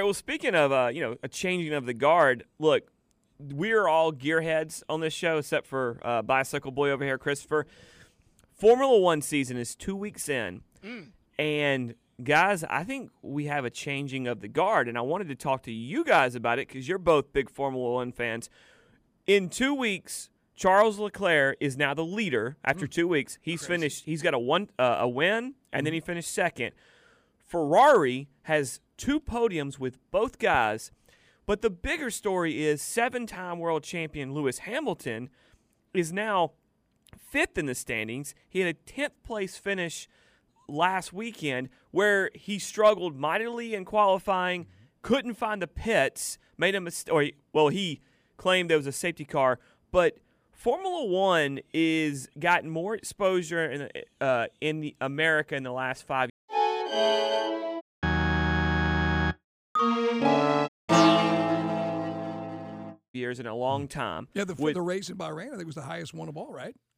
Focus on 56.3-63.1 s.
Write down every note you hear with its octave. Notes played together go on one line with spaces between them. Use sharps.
F#4 A4 G#5
A3 E4 G#4 C#5 F#6 G6
E4
D#2 F#3 G#5
A#3 A#4 C#6 D#6
D3 C#4 E5 G#5
G#2 E3 C4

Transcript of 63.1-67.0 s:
years in a long time. Yeah, the, With- the race in Bahrain, I think was the highest one of all, right?